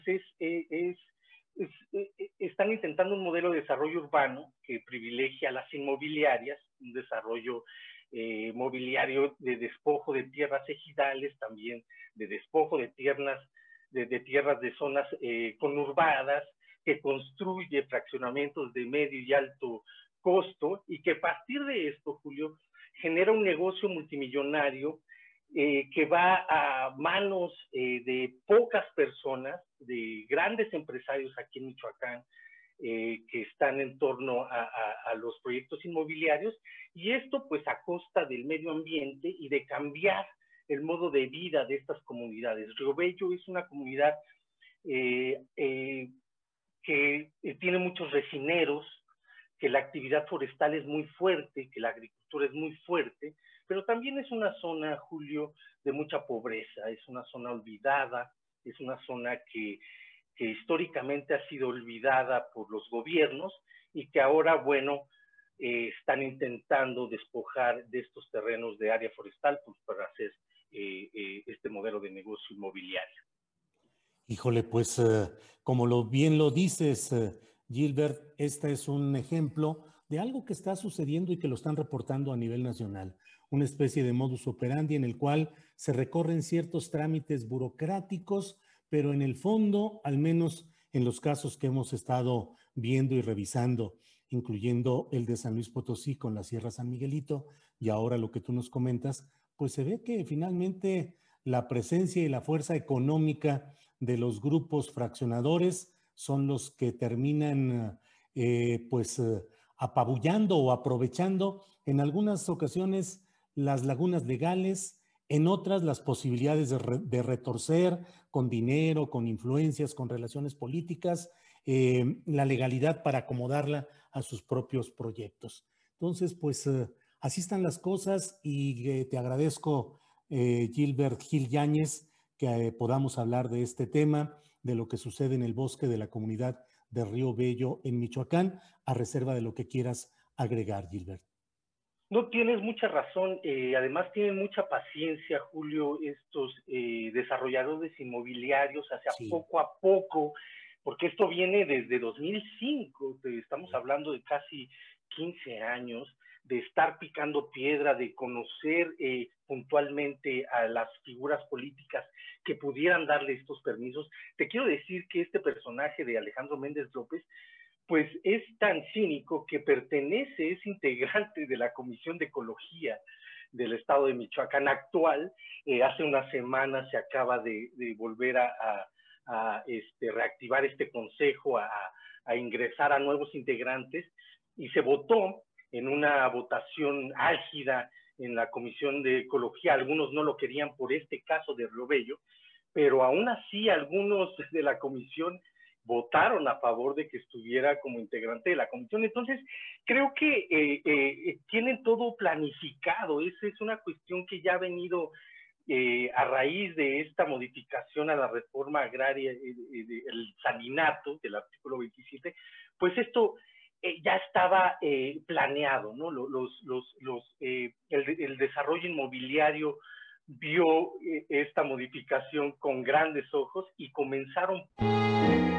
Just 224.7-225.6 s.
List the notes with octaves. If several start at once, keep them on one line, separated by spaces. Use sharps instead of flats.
A2 G#4
E2 F3 B3 D#4 A#4